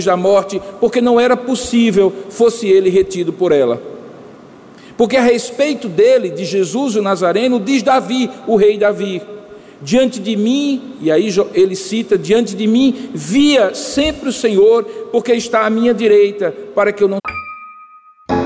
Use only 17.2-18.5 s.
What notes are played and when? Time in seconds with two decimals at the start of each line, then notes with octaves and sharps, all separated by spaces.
17.25 D#6 D7
18.29 F#1 F2 A4 G#5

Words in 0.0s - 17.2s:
da morte, porque não era possível fosse ele retido por ela. Porque a respeito dele, de Jesus o Nazareno, diz Davi, o rei Davi: Diante de mim, e aí ele cita: Diante de mim via sempre o Senhor, porque está à minha direita, para que eu não